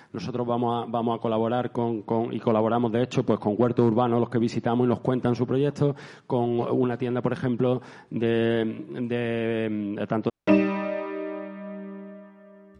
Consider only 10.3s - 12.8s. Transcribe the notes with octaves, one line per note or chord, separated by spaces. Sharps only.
G3 D#4 E7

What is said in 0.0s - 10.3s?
Nosotros vamos a, vamos a colaborar con, y colaboramos, de hecho, pues con huertos urbanos, los que visitamos y nos cuentan su proyecto, con una tienda, por ejemplo, de, tanto